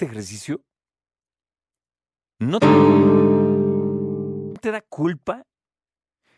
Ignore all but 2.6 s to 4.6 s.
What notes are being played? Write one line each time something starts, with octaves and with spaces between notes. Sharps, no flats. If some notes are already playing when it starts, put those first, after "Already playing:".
G#2 D3 G3 A3 D#4